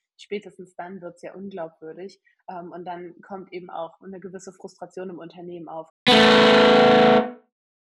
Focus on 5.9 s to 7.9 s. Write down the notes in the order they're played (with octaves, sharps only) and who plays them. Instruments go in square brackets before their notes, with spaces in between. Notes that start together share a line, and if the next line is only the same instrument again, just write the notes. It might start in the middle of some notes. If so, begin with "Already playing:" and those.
[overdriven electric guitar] A3 B3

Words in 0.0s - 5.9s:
spätestens dann wird es ja unglaubwürdig. Ähm, und dann kommt eben auch eine gewisse Frustration im Unternehmen auf.